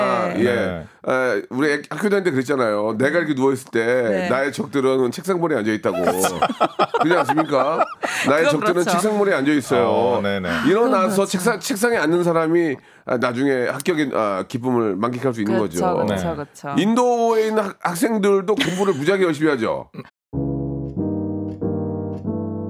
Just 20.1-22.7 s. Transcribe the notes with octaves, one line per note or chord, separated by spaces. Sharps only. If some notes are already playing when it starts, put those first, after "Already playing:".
C#2 C#3 E3
G2 D#3 G3 A#3 D#4
G2 D#3 G3 A#3 D#4
G2 E3 A3